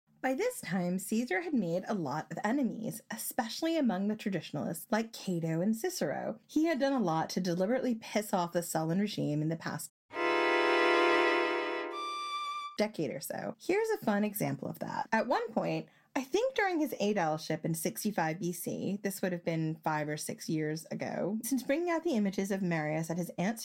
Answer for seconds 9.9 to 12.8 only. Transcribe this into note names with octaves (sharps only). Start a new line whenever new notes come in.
D#4 F4 G4 G#4 B4 E5
D6